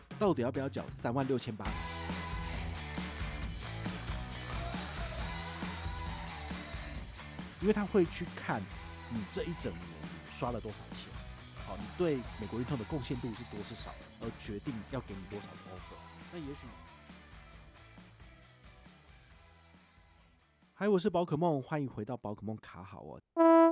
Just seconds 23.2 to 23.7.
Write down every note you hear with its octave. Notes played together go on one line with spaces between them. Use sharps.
E4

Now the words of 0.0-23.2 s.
到底要不要缴三万六千八？因为他会去看你这一整年你刷了多少钱，好，你对美国运通的贡献度是多是少，而决定要给你多少的 offer。那也许。嗨，我是宝可梦，欢迎回到宝可梦卡好哦。